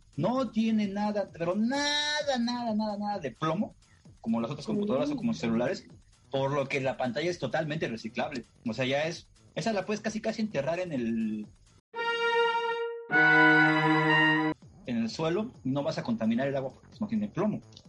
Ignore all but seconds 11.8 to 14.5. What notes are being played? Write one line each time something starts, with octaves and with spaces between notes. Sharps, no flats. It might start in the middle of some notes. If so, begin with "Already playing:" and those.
A#4 A#5
D#3 F#5 B5
A#5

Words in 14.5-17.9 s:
en el suelo y no vas a contaminar el agua porque no tiene plomo.